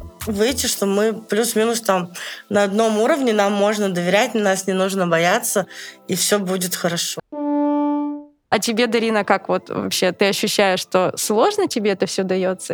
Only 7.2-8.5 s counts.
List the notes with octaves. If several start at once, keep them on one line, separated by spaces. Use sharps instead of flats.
D4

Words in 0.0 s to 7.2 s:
выйти, что мы плюс-минус там на одном уровне, нам можно доверять, нас не нужно бояться, и все будет хорошо.